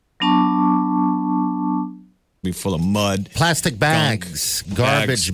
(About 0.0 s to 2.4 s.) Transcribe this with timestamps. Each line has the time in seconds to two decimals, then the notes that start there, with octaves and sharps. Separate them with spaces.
0.20 F#3 B3 D4 A5 C#6 D6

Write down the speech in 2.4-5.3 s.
to be full of mud. Plastic bags, garbage